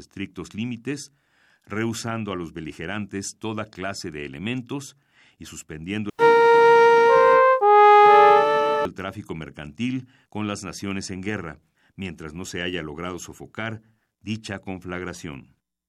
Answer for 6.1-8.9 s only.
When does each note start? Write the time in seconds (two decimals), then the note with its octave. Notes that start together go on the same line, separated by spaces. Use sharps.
6.20 A#4
7.10 C5
7.64 G#4
8.05 A4 D5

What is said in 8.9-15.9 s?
el tráfico mercantil con las naciones en guerra, mientras no se haya logrado sofocar dicha conflagración.